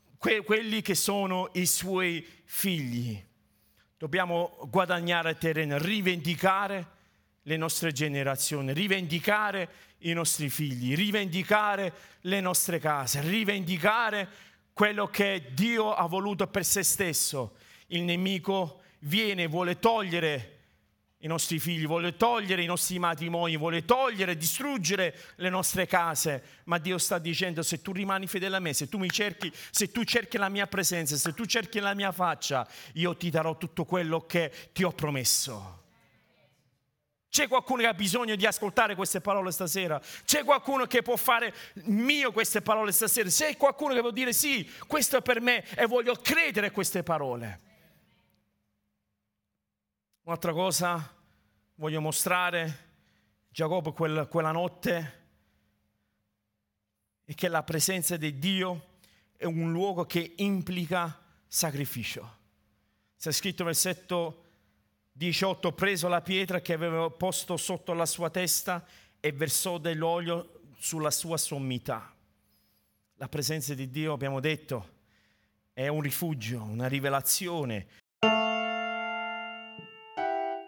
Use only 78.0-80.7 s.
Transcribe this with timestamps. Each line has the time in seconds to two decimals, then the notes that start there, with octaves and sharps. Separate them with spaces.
78.23 A3 A4 F5 F7
80.17 E4 G4 F#5